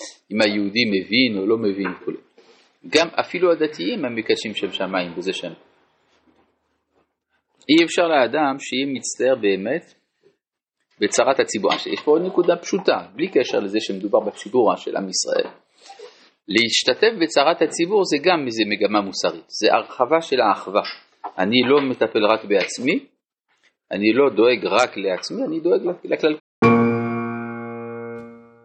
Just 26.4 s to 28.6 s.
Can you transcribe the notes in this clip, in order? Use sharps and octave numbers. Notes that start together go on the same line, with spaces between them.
A#2 A#3 C#6 D7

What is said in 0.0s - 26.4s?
אם היהודי מבין או לא מבין וכו'. גם אפילו הדתיים הם מקדשים שם שמיים וזה שם. אי אפשר לאדם שיהיה מצטער באמת בצרת הציבור. יש פה עוד נקודה פשוטה, בלי קשר לזה שמדובר בציבור של עם ישראל. להשתתף בצרת הציבור זה גם איזה מגמה מוסרית, זה הרחבה של האחווה. אני לא מטפל רק בעצמי, אני לא דואג רק לעצמי, אני דואג לכלל